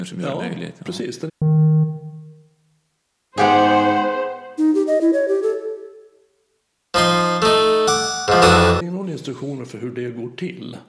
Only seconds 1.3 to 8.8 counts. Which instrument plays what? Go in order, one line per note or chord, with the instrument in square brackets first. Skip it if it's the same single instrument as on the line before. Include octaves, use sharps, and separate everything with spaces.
[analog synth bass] D#3
[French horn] G#2 [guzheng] B3 G4 G#4 [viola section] C5 [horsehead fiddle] F#5
[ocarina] D#4
G4
D#5
E4
C#5
G4
A4
[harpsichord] F3 D#4 C6
A3 D#4
F#5 D6
G#2 F3
F2 E3 D4 F#4 D#6